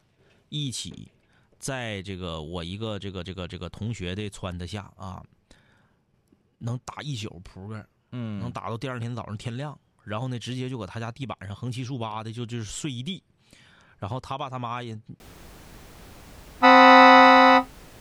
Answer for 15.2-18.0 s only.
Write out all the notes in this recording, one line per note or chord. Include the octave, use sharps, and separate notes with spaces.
C4 F#5 A5 B5 D#6 E6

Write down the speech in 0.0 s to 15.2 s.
一起，在这个我一个这个这个这个同学的撺掇下啊，能打一宿扑克，能嗯，打到第二天早上天亮，然后呢，直接就搁他家地板上横七竖八的就就是睡一地。然后他爸他妈也